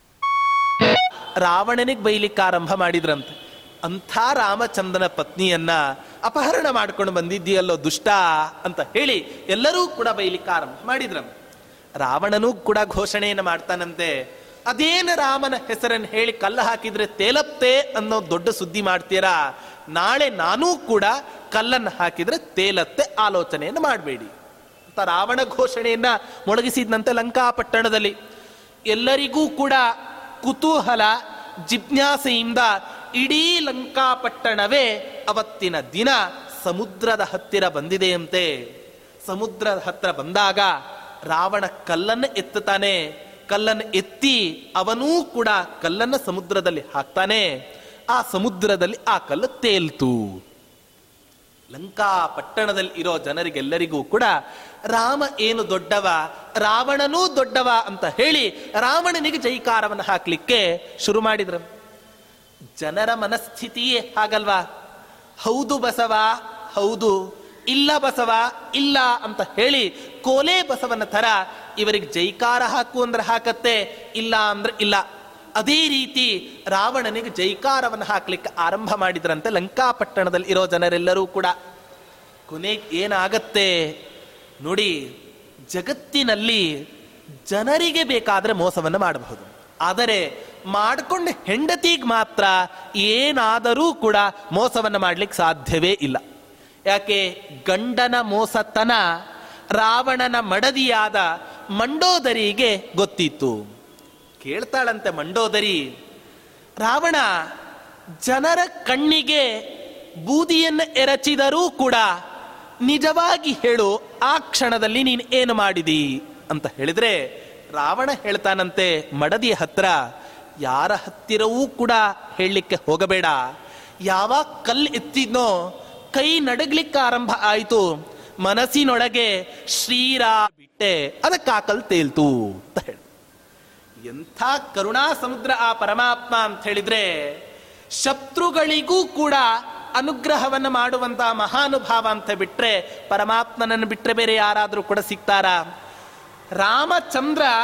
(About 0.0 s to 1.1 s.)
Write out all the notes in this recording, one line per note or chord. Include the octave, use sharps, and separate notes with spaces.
C#6
A3 B4 D#5
F#5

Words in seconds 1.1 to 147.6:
ರಾವಣನಿಗೆ ಬೈಲಿಕ್ಕೆ ಆರಂಭ ಮಾಡಿದ್ರಂತೆ. ಅಂಥ ರಾಮಚಂದ್ರನ ಪತ್ನಿಯನ್ನ ಅಪಹರಣ ಮಾಡ್ಕೊಂಡು ಬಂದಿದ್ದೀಯಲ್ಲೋ ದುಷ್ಟ ಅಂತ ಹೇಳಿ ಎಲ್ಲರೂ ಕೂಡ ಬೈಲಿಕ್ಕೆ ಆರಂಭ ಮಾಡಿದ್ರಂತೆ. ರಾವಣನೂ ಕೂಡ ಘೋಷಣೆಯನ್ನು ಮಾಡ್ತಾನಂತೆ. ಅದೇನ ರಾಮನ ಹೆಸರನ್ನು ಹೇಳಿ ಕಲ್ಲ ಹಾಕಿದ್ರೆ ತೇಲಪ್ತೆ ಅನ್ನೋ ದೊಡ್ಡ ಸುದ್ದಿ ಮಾಡ್ತೀರಾ ನಾಳೆ ನಾನೂ ಕೂಡ ಕಲ್ಲನ್ನು ಹಾಕಿದ್ರೆ ತೇಲತ್ತೆ ಆಲೋಚನೆಯನ್ನು ಮಾಡಬೇಡಿ. ಅಂತ ರಾವಣ ಘೋಷಣೆಯನ್ನ ಮೊಳಗಿಸಿದಂತೆ ಲಂಕಾಪಟ್ಟಣದಲ್ಲಿ. ಎಲ್ಲರಿಗೂ ಕೂಡ ಕುತೂಹಲ, ಜಿಜ್ಞಾಸೆಯಿಂದ ಇಡೀ ಲಂಕಾಪಟ್ಟಣವೇ ಅವತ್ತಿನ ದಿನ ಸಮುದ್ರದ ಹತ್ತಿರ ಬಂದಿದೆಯಂತೆ. ಸಮುದ್ರದ ಹತ್ತಿರ ಬಂದಾಗ ರಾವಣ ಕಲ್ಲನ್ನು ಎತ್ತುತ್ತಾನೆ. ಕಲ್ಲನ್ನು ಎತ್ತಿ ಅವನೂ ಕೂಡ ಕಲ್ಲನ್ನು ಸಮುದ್ರದಲ್ಲಿ ಹಾಕ್ತಾನೆ. ಆ ಸಮುದ್ರದಲ್ಲಿ ಆ ಕಲ್ಲು ತೇಲ್ತು. ಲಂಕಾ ಪಟ್ಟಣದಲ್ಲಿ ಇರೋ ಜನರಿಗೆಲ್ಲರಿಗೂ ಕೂಡ ರಾಮ ಏನು ದೊಡ್ಡವ, ರಾವಣನೂ ದೊಡ್ಡವ ಅಂತ ಹೇಳಿ ರಾವಣನಿಗೆ ಜೈಕಾರವನ್ನು ಹಾಕಲಿಕ್ಕೆ ಶುರು ಮಾಡಿದ್ರು. ಜನರ ಮನಸ್ಥಿತಿಯೇ ಹಾಗಲ್ವಾ? ಹೌದು ಬಸವ, ಹೌದು. ಇಲ್ಲ ಬಸವ, ಇಲ್ಲ ಅಂತ ಹೇಳಿ ಕೋಲೆ ಬಸವನ ಥರ ಇವರಿಗೆ ಜೈಕಾರ ಹಾಕು ಅಂದ್ರೆ ಹಾಕತ್ತೆ, ಇಲ್ಲ ಅಂದ್ರೆ ಇಲ್ಲ. ಅದೇ ರೀತಿ ರಾವಣನಿಗೆ ಜೈಕಾರವನ್ನು ಹಾಕ್ಲಿಕ್ಕೆ ಆರಂಭ ಮಾಡಿದ್ರಂತೆ ಲಂಕಾಪಟ್ಟಣದಲ್ಲಿ ಇರೋ ಜನರೆಲ್ಲರೂ ಕೂಡ. ಕೊನೆಗೆ ಏನಾಗತ್ತೆ? ನೋಡಿ, ಜಗತ್ತಿನಲ್ಲಿ ಜನರಿಗೆ ಬೇಕಾದ್ರೆ ಮೋಸವನ್ನು ಮಾಡಬಹುದು. ಆದರೆ ಮಾಡಿಕೊಂಡು ಹೆಂಡತಿಗೆ ಮಾತ್ರ ಏನಾದರೂ ಕೂಡ ಮೋಸವನ್ನು ಮಾಡಲಿಕ್ಕೆ ಸಾಧ್ಯವೇ ಇಲ್ಲ. ಯಾಕೆ? ಗಂಡನ ಮೋಸತನ ರಾವಣನ ಮಡದಿಯಾದ ಮಂಡೋದರಿಗೆ ಗೊತ್ತಿತ್ತು. ಕೇಳ್ತಾಳಂತೆ ಮಂಡೋದರಿ. ರಾವಣ ಜನರ ಕಣ್ಣಿಗೆ ಬೂದಿಯನ್ನು ಎರಚಿದರೂ ಕೂಡ ನಿಜವಾಗಿ ಹೇಳು, ಆ ಕ್ಷಣದಲ್ಲಿ ನೀನು ಏನು ಮಾಡಿದಿ? ಅಂತ ಹೇಳಿದ್ರೆ, ರಾವಣ ಹೇಳ್ತಾನಂತೆ, ಮಡದಿಯ ಹತ್ರ, ಯಾರ ಹತ್ತಿರವೂ ಕೂಡ ಹೇಳಲಿಕ್ಕೆ ಹೋಗಬೇಡ. ಯಾವಾಗ ಕಲ್ಲು ಎತ್ತಿದ್ನೋ, ಕೈ ನಡಗ್ಲಿಕ್ಕೆ ಆರಂಭ ಆಯಿತು. ಮನಸ್ಸಿನೊಳಗೆ ಶ್ರೀರಾ ಬಿಟ್ಟೆ, ಅದಕ್ಕೆ ತೇಲ್ತು ಅಂತ ಹೇಳಿ. ಎಂಥ ಕರುಣಾ ಸಮುದ್ರ ಆ ಪರಮಾತ್ಮ ಅಂತ ಹೇಳಿದ್ರೆ ಶತ್ರುಗಳಿಗೂ ಕೂಡ ಅನುಗ್ರಹವನ್ನು ಮಾಡುವಂತಹ ಮಹಾನುಭಾವ ಅಂತ ಬಿಟ್ರೆ ಪರಮಾತ್ಮನನ್ನು ಬಿಟ್ರೆ ಬೇರೆ ಯಾರಾದರೂ ಕೂಡ ಸಿಗ್ತಾರಾ? ರಾಮಚಂದ್ರ